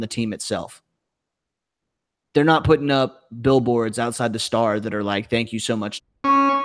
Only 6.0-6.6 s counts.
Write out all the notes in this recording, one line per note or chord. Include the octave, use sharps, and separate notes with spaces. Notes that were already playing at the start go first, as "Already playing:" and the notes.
C#4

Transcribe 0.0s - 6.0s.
the team itself they're not putting up billboards outside the star that are like, thank you so much,